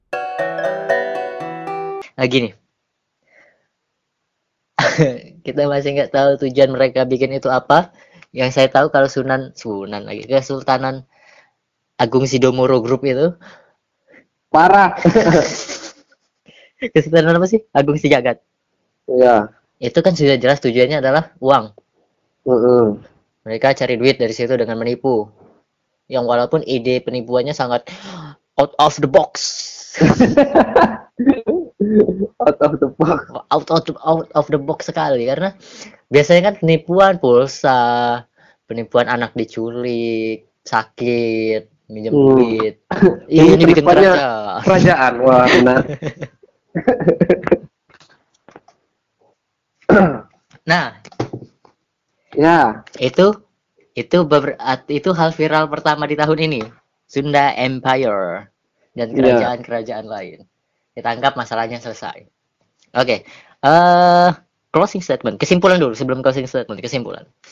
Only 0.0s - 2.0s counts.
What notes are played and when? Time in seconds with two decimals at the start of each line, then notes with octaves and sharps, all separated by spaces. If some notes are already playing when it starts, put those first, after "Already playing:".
0.13 F#4 B4 D5
0.38 E3 C#5 E5
0.58 D5
0.63 G3 C#5 E5
0.89 B3 C#5 E5
1.15 F#4
1.40 E3
1.67 G4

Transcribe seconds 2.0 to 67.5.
Nah gini, kita masih nggak tahu tujuan mereka bikin itu apa. Yang saya tahu kalau Sunan, Sunan lagi, Kesultanan Agung Sidomoro Group itu, Parah. Kesultanan apa sih? Agung Sejagat. Iya. Itu kan sudah jelas tujuannya adalah uang. Heeh. Mereka cari duit dari situ dengan menipu. Yang walaupun ide penipuannya sangat out of the box. Out of the box. out of the, out of the box sekali karena biasanya kan penipuan pulsa, penipuan anak diculik, sakit, minjem Hmm. duit. Ini Ih, ini bikin kerja. Kerajaan. Wah, benar. Nah, ya. itu itu beber- itu hal viral pertama di tahun ini. Sunda Empire dan Iya. kerajaan-kerajaan lain. Ditangkap masalahnya selesai. Oke. eh closing statement. Kesimpulan dulu sebelum closing statement. Kesimpulan.